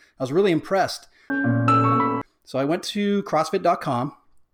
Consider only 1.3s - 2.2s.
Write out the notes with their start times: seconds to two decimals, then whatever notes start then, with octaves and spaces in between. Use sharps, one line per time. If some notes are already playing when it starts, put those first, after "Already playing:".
Already playing: C#4 G6
1.44 A#2
1.67 C#4 E6
1.84 C#6
1.91 A#2
2.00 B5